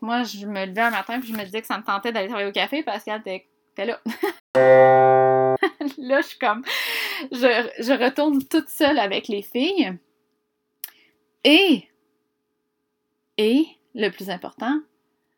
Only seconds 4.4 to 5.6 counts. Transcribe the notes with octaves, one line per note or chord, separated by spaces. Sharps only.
C3